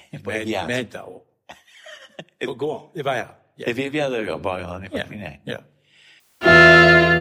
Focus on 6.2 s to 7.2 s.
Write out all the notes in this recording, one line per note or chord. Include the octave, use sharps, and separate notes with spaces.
E2 F4 E5